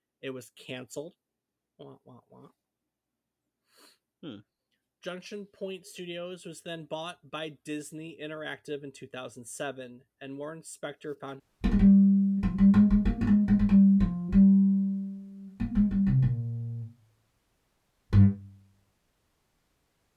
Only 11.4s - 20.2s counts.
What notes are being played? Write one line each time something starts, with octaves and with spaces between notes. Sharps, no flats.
A#3
G#3
G3
F3
G3
G#3
G#3
A#3
A#3
G#3
G#3
G#3
G3
F3
G3
A#3
G#3
G3
C3
A#2
G2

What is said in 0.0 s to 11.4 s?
it was canceled. Wah, wah, wah. Hmm. Junction Point Studios was then bought by Disney Interactive in 2007, and Warren Spector found